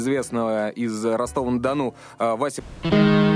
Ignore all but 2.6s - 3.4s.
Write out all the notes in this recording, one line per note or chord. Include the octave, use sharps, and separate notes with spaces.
E3
D#3 G#3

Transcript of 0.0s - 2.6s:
известного из Ростова-на-Дону, а, Васи